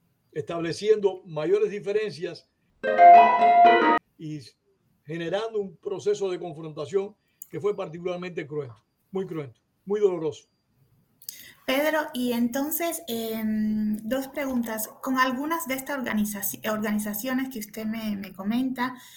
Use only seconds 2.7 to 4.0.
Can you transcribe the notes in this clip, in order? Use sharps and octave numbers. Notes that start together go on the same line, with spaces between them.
C5 D#5
F4 F5 F#5
B4 E5 G#5 B5
E5 F5
F4 A#4 B4
D#4 C#5 D5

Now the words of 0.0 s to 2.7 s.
estableciendo mayores diferencias